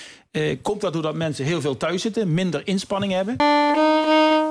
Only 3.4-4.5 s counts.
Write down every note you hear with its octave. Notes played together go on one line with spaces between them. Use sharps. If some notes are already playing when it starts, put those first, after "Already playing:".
Already playing: D4
D#4
D#4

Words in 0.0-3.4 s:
Eh, komt dat doordat mensen heel veel thuis zitten, minder inspanning hebben?